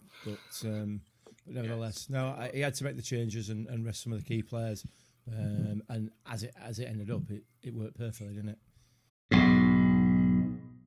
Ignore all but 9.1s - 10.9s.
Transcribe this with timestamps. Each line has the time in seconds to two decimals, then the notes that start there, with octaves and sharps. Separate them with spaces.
9.31 B1 G#2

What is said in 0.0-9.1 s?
but um, but nevertheless, no, I, he had to make the changes and, and rest some of the key players. Um, and as it as it ended up, it, it worked perfectly, didn't it?